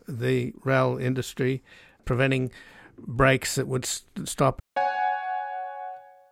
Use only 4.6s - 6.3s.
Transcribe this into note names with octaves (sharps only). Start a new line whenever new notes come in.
C#5 F#5 G#5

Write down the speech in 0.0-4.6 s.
the rail industry, preventing brakes that would st- stop